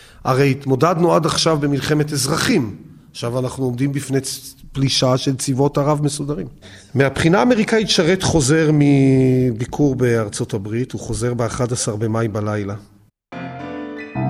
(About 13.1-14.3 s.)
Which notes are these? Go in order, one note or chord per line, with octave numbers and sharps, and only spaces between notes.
F2 C3 A#3
F5
A3 B3 D4
A6 B6 D#7
C2